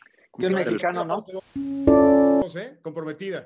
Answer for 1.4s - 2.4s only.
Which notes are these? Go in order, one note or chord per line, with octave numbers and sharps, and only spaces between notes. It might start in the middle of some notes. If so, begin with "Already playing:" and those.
C#4
C#4 E4 F4 A4 D5